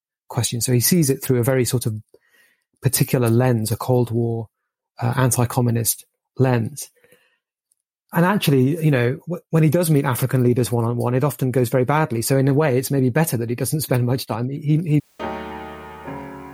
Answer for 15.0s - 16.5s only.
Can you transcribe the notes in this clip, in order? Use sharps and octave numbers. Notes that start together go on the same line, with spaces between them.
D#2 D#3 F#3 A3 D#4
D2 C#3 F#3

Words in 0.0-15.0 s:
questions? So he sees it through a very sort of particular lens, a Cold War uh, anti-communist lens. And actually, you know, when he does meet African leaders one on one, it often goes very badly. So in a way, it's maybe better that he doesn't spend much time. He he